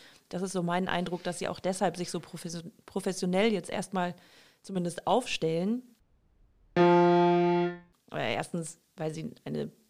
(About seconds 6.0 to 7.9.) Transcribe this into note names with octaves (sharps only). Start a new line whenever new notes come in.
F3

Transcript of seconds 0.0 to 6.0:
Das ist so mein Eindruck, dass sie auch deshalb sich so professionell jetzt erstmal zumindest aufstellen.